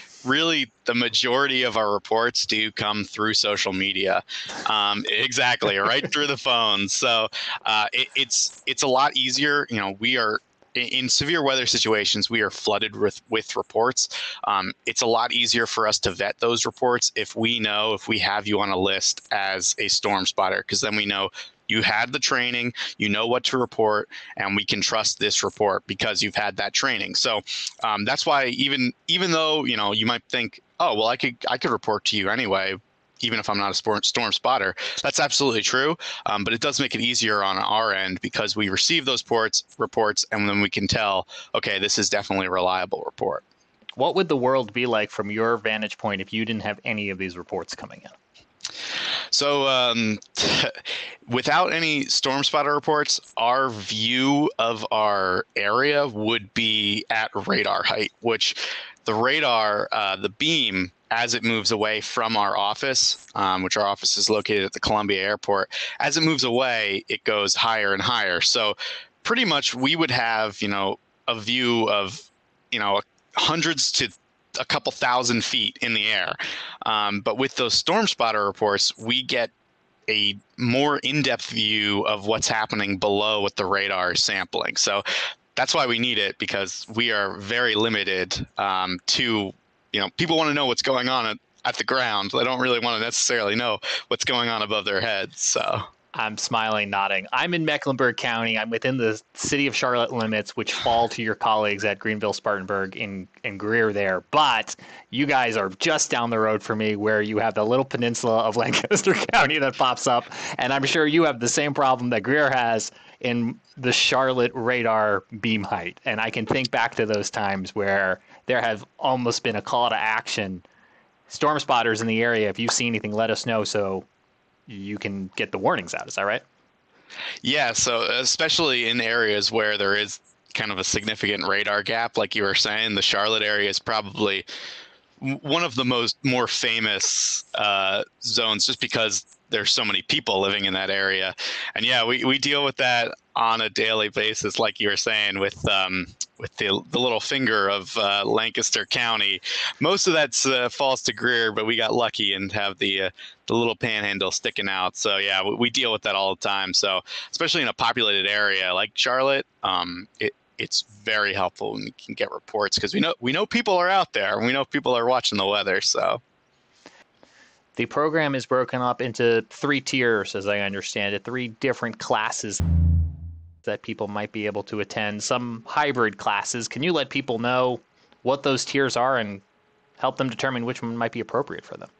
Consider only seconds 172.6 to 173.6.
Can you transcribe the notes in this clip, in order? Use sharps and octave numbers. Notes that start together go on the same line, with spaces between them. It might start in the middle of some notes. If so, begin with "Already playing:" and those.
Already playing: E2 C#3 C#4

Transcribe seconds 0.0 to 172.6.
really the majority of our reports do come through social media um, exactly right through the phone so uh, it, it's it's a lot easier you know we are in severe weather situations, we are flooded with with reports. Um, it's a lot easier for us to vet those reports if we know if we have you on a list as a storm spotter, because then we know you had the training, you know what to report, and we can trust this report because you've had that training. So um, that's why even even though you know you might think, oh well, I could I could report to you anyway even if I'm not a storm spotter. That's absolutely true, um, but it does make it easier on our end because we receive those ports reports, and then we can tell, okay, this is definitely a reliable report. What would the world be like from your vantage point if you didn't have any of these reports coming in? So um, without any storm spotter reports, our view of our area would be at radar height, which the radar, uh, the beam, as it moves away from our office, um, which our office is located at the Columbia Airport, as it moves away, it goes higher and higher. So pretty much we would have, you know, a view of, you know, hundreds to a couple thousand feet in the air. Um, but with those storm spotter reports, we get a more in-depth view of what's happening below with the radar sampling. So that's why we need it because we are very limited um, to you know people want to know what's going on at, at the ground. They don't really want to necessarily know what's going on above their heads. So I'm smiling, nodding. I'm in Mecklenburg County. I'm within the city of Charlotte limits, which fall to your colleagues at Greenville, Spartanburg, and, Greer there. But you guys are just down the road for me, where you have the little peninsula of Lancaster County that pops up. And I'm sure you have the same problem that Greer has in the Charlotte radar beam height. And I can think back to those times where there have almost been a call to action. Storm spotters in the area, if you see anything, let us know so you can get the warnings out. Is that right? Yeah. So especially in areas where there is kind of a significant radar gap, like you were saying, the Charlotte area is probably one of the most more famous uh, zones, just because there's so many people living in that area. And yeah, we, we deal with that on a daily basis, like you were saying, with um, with the, the little finger of uh, Lancaster County. Most of that uh, falls to Greer, but we got lucky and have the uh, the little panhandle sticking out. So yeah, we, we, deal with that all the time. So especially in a populated area like Charlotte, um, it, it's very helpful when we can get reports because we know we know people are out there and we know people are watching the weather. So the program is broken up into three tiers, as I understand it, three different classes